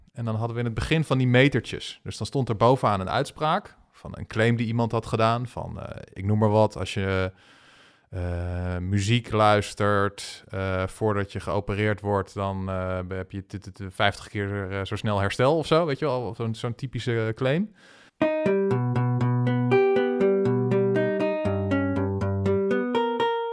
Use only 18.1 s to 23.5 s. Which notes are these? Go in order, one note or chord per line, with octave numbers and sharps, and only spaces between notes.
D#4
G3
B2
B2
B2
B3
G4
B3
G3
B2
G3
D#4
D#4
G2
C#4
G2
G2
G3
B3
A#4
A#4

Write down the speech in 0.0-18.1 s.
En dan hadden we in het begin van die metertjes. Dus dan stond er bovenaan een uitspraak van een claim die iemand had gedaan. Van, uh, ik noem maar wat, als je uh, muziek luistert uh, voordat je geopereerd wordt, dan uh, heb je 50 keer zo snel herstel of zo, weet je wel, zo'n zo'n typische claim.